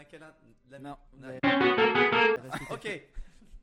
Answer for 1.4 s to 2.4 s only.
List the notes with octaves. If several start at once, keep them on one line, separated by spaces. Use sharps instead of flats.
C4 C#4
B3 F#4
A#3 A4
B3 G#4
A#3 A4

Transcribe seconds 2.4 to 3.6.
non. rester Ok.